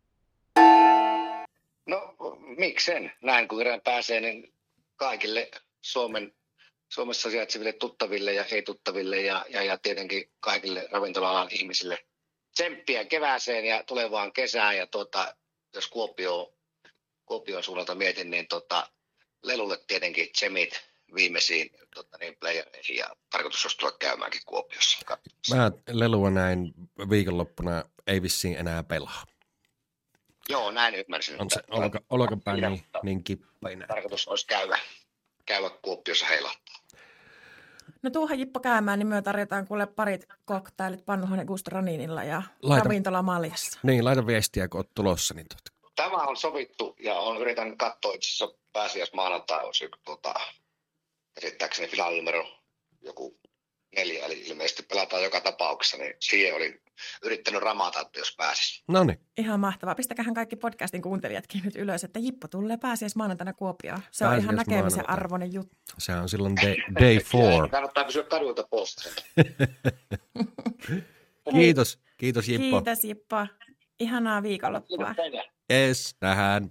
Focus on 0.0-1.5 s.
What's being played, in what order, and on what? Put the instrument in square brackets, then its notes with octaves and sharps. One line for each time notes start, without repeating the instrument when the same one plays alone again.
[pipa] A3 F4 A5 [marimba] E4 F#5 A6